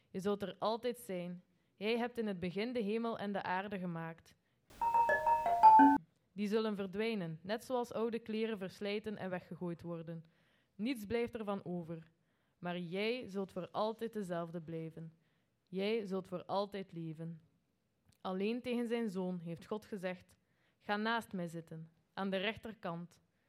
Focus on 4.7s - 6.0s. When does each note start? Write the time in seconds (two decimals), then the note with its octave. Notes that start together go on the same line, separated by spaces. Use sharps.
4.81 A#5
4.94 A#5
5.09 D#5
5.27 A#5
5.46 F5
5.63 A5
5.79 C#4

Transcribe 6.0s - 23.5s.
Die zullen verdwijnen, net zoals oude kleren verslijten en weggegooid worden. Niets blijft ervan over. Maar jij zult voor altijd dezelfde blijven. Jij zult voor altijd leven. Alleen tegen zijn zoon heeft God gezegd: Ga naast mij zitten, aan de rechterkant.